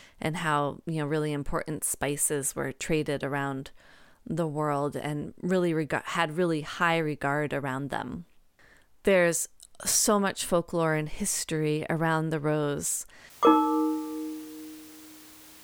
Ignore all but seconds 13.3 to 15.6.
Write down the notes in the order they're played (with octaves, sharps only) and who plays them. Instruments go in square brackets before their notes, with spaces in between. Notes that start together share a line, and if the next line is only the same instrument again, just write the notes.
[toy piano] D#4 A#4 D6